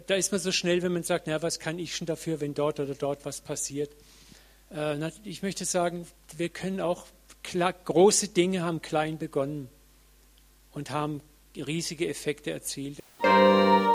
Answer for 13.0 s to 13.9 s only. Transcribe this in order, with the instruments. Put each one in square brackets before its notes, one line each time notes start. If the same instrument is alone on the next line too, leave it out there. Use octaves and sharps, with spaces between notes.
[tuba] G2 [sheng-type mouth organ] A#4 D5 [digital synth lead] C5 [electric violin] A#5